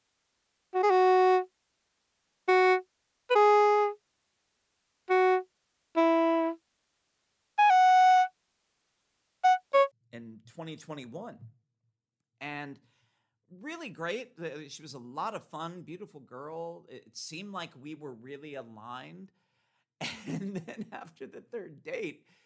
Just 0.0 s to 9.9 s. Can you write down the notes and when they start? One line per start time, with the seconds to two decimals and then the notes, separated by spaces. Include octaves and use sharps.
0.75 F#4
0.83 G#4
0.90 F#4
2.48 F#4
3.30 B4
3.35 G#4
5.10 F#4
5.97 E4
7.58 G#5
7.70 F#5
9.44 F#5
9.74 C#5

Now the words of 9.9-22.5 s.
in 2021. And really great. Uh, she was a lot of fun, beautiful girl. It seemed like we were really aligned. And then after the third date,